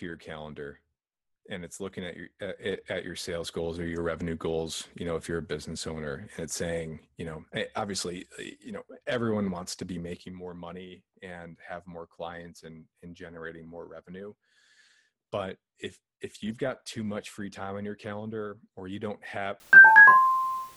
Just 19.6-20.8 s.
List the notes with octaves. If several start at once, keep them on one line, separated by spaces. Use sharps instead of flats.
G6
A5
G#6
C6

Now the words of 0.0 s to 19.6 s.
to your calendar and it's looking at your at, at your sales goals or your revenue goals you know if you're a business owner and it's saying you know eh, obviously you know everyone wants to be making more money and have more clients and and generating more revenue. But if if you've got too much free time on your calendar or you don't have